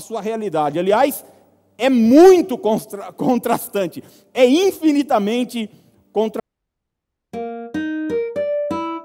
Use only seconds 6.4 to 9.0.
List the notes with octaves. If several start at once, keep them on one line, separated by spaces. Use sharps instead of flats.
A#3
D#4
A#4
D5
E4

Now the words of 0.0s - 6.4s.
sua realidade. Aliás, é muito contrastante, é infinitamente contrastante.